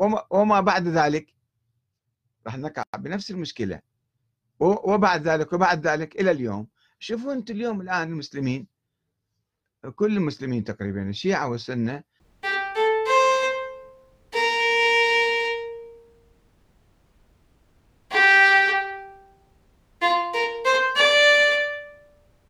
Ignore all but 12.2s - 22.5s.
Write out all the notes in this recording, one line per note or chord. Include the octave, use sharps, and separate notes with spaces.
G4
A4
C5
A#4
G4
F4
A#4
C5
D5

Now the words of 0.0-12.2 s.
وما بعد ذلك؟ راح نقع بنفس المشكلة. وبعد ذلك وبعد ذلك إلى اليوم. شوفوا أنتم اليوم الآن المسلمين كل المسلمين تقريبا الشيعة والسنة